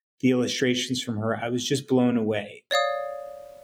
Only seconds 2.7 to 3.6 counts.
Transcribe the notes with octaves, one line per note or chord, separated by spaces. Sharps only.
C#5 D5 F5 D#6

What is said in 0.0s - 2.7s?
the illustrations from her, I was just blown away.